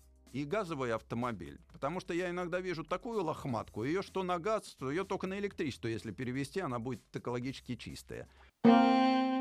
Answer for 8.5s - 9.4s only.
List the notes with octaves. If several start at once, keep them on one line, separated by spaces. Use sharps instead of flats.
A#3 C4